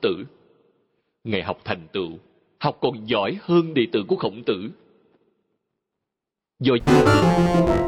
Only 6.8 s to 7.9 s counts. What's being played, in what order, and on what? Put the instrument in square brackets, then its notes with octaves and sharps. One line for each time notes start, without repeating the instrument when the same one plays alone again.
[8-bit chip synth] D3 B3 C4 [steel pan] D4 F#4 A4
[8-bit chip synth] G#2 D4 F6 [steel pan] D5 C#6 E6
[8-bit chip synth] F3 [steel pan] G4 G#5 A5
[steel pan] F4
E4 C5
[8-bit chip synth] G1 [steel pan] F4 E5 A#5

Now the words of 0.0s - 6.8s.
tử. Ngày học thành tựu, học còn giỏi hơn đệ tử của khổng tử. Do